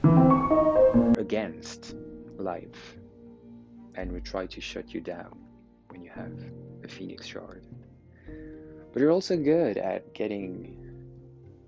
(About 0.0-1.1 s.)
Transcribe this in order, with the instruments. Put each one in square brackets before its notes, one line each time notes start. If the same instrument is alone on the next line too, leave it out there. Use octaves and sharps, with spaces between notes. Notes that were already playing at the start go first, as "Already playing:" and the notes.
[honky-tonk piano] E3
C4
C#6
D#4
C5
A#2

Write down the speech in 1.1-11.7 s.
against life and will try to shut you down when you have a phoenix shard. But you're also good at getting